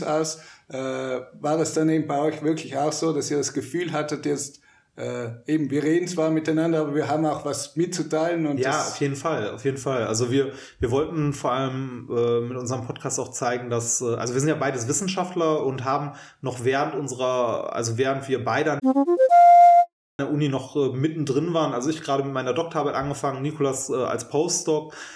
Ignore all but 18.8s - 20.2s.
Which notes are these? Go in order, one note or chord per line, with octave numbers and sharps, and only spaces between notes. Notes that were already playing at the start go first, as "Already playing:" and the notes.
C4
C#4
F4
C5
F5